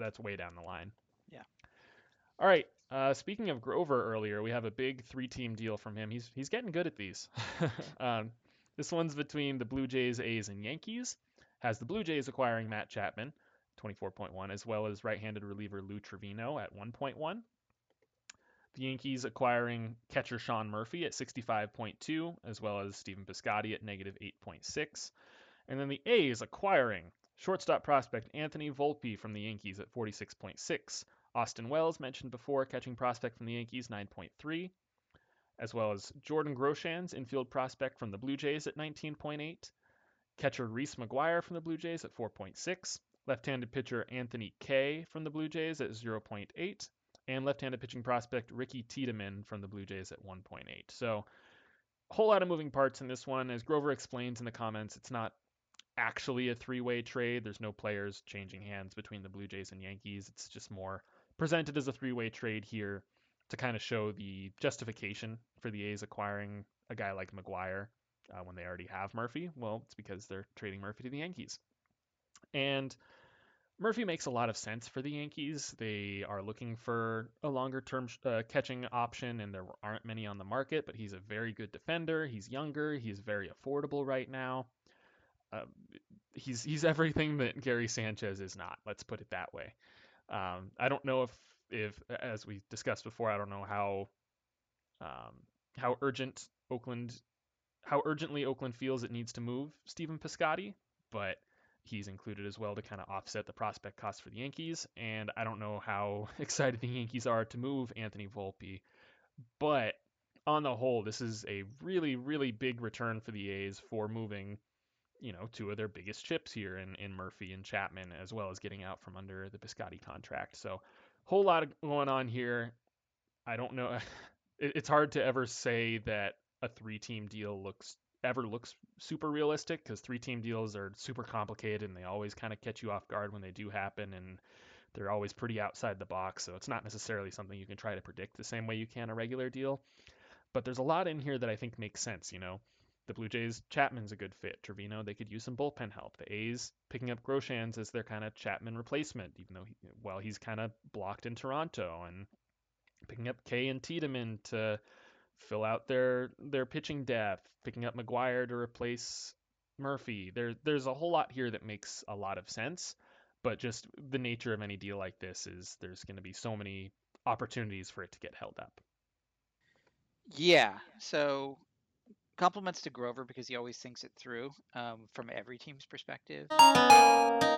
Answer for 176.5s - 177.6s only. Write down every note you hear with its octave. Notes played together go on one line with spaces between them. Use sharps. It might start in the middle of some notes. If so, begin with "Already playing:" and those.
Already playing: D#4
C#4 A#5
B3
A#3 G#5
D#4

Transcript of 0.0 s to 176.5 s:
That's way down the line. Yeah. All right. Uh, speaking of Grover earlier, we have a big three-team deal from him. He's he's getting good at these. um, this one's between the Blue Jays, A's, and Yankees. Has the Blue Jays acquiring Matt Chapman, 24.1, as well as right-handed reliever Lou Trivino at 1.1 the Yankees acquiring catcher Sean Murphy at 65.2, as well as Stephen Piscotty at negative 8.6. And then the A's acquiring shortstop prospect Anthony Volpe from the Yankees at 46.6. Austin Wells, mentioned before, catching prospect from the Yankees, 9.3. As well as Jordan Groshans, infield prospect from the Blue Jays at 19.8. Catcher Reese McGuire from the Blue Jays at 4.6. Left handed pitcher Anthony Kay from the Blue Jays at 0.8 and left-handed pitching prospect Ricky Tiedemann from the Blue Jays at 1.8. So a whole lot of moving parts in this one. As Grover explains in the comments, it's not actually a three-way trade. There's no players changing hands between the Blue Jays and Yankees. It's just more presented as a three-way trade here to kind of show the justification for the A's acquiring a guy like McGuire uh, when they already have Murphy. Well, it's because they're trading Murphy to the Yankees. And Murphy makes a lot of sense for the Yankees. They are looking for a longer term uh, catching option, and there aren't many on the market, but he's a very good defender. He's younger, he's very affordable right now. Uh, he's he's everything that Gary Sanchez is not. Let's put it that way. Um, I don't know if if as we discussed before, I don't know how um, how urgent Oakland how urgently Oakland feels it needs to move Stephen Piscotty, but he's included as well to kind of offset the prospect cost for the Yankees. And I don't know how excited the Yankees are to move Anthony Volpe, but on the whole, this is a really, really big return for the A's for moving, you know, two of their biggest chips here in, in Murphy and Chapman, as well as getting out from under the Piscotty contract. So, whole lot going on here. I don't know. It's hard to ever say that a three-team deal looks ever looks super realistic because three-team deals are super complicated and they always kind of catch you off guard when they do happen and they're always pretty outside the box. So it's not necessarily something you can try to predict the same way you can a regular deal. But there's a lot in here that I think makes sense. You know, the Blue Jays, Chapman's a good fit. Trivino, they could use some bullpen help. The A's picking up Groshans as their kind of Chapman replacement, even though he, well he's kind of blocked in Toronto, and picking up Kay and Tiedemann to fill out their their pitching depth, picking up McGuire to replace Murphy. There there's a whole lot here that makes a lot of sense, but just the nature of any deal like this is there's going to be so many opportunities for it to get held up. Yeah. So compliments to Grover because he always thinks it through um, from every team's perspective.